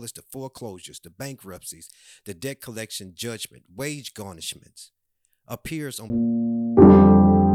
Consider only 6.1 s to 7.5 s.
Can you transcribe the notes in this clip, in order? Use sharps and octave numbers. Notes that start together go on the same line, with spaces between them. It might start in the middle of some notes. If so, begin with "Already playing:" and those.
Already playing: A#2
F2 D3 G3 G4